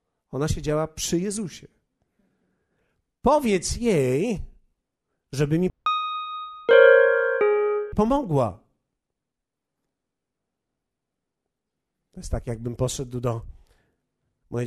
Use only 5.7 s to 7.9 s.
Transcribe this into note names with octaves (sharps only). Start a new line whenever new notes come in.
D#6
A#4 C5 C#5
G#4